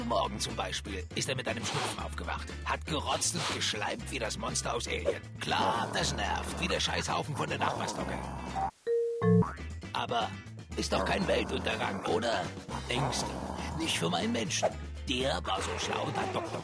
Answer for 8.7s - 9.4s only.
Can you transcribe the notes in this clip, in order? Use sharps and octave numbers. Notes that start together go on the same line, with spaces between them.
A#4
A2 F3 A4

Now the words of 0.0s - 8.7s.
Morgen zum Beispiel ist er mit einem Schnupfen aufgewacht, hat gerotzt und geschleimt wie das Monster aus Alien. Klar, das nervt, wie der Scheißhaufen von der Nachbarstocke.